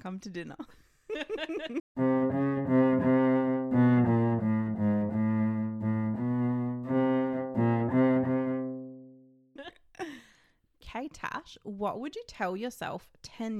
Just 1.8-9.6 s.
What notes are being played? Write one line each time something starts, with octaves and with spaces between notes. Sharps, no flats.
C3
C#3
C3
C3
B2
A#2
A2
G#2
A2
A2
B2
C3
A#2
C3
C3